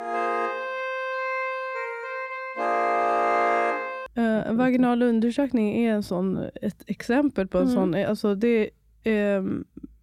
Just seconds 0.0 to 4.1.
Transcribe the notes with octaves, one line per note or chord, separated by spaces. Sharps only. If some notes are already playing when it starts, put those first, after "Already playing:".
Already playing: A#3 F4 G#4
C5
A#4
C5
C5
A#3 D4 F4 G#4 C5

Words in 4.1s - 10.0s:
Eh, vaginal undersökning är en sån, ett exempel på en Mm. sån. Alltså det, ehm,